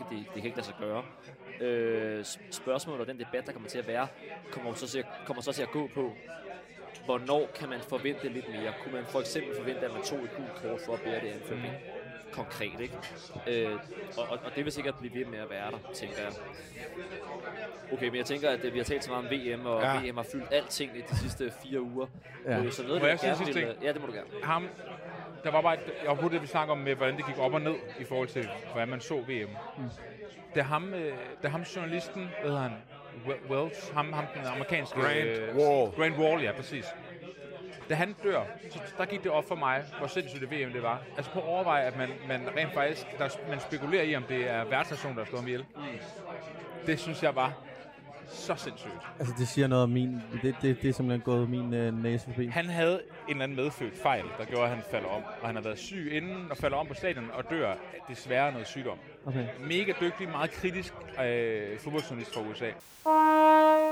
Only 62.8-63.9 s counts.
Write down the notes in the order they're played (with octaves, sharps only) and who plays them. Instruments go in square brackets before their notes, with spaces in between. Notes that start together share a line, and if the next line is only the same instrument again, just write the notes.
[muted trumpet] D#4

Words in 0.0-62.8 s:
Det, det kan ikke lade sig gøre. Øh, spørgsmålet og den debat, der kommer til at være, kommer så til, at- kommer så til at gå på, hvornår kan man forvente lidt mere? Kunne man for eksempel forvente, at man tog et gult kort for at bære det anføring? Konkret, ikke? Øh, og, og, og det vil sikkert blive ved med at være der, tænker jeg. Okay, men jeg tænker, at øh, vi har talt så meget om VM, og Ja. VM har fyldt alting i de sidste fire uger. Ja. Øh, så noget, Må jeg det, jeg sige gerne sidste vil... ting? Ja, det må du gerne. Ham, der var bare et, overhovedet det, vi snakker om med, hvordan det gik op og ned i forhold til, hvordan man så VM. Mm. Da ham, øh, da ham journalisten, hvad hedder han? We- Wells, ham, ham den amerikanske... Grant øh, Wall. Grant Wall, ja, præcis. Da han dør, så der gik det op for mig, hvor sindssygt det VM det var. Altså på at overveje, at man, man rent faktisk, der, man spekulerer i, om det er værtsnationen, der har slået ham ihjel. Det synes jeg var så sindssygt. Altså, det siger noget om min... Det, det, det er simpelthen gået min øh, næse forbi. Han havde en eller anden medfødt fejl, der gjorde, at han falder om. Og han har været syg inden og falder om på stadion og dør af desværre noget sygdom. Okay. Mega dygtig, meget kritisk øh, fodboldjournalist fra USA.